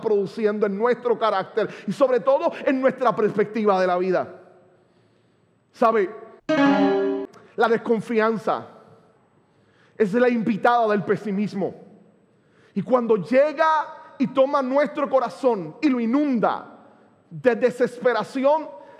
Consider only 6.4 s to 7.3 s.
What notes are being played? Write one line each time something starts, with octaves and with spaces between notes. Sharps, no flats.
D#4
C#4
G3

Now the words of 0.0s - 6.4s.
produciendo en nuestro carácter y sobre todo en nuestra perspectiva de la vida. ¿Sabe?